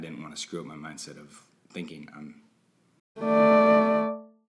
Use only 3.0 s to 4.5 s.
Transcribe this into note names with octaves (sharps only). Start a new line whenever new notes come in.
A3 D5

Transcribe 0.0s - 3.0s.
didn't want to screw up my mindset of thinking I'm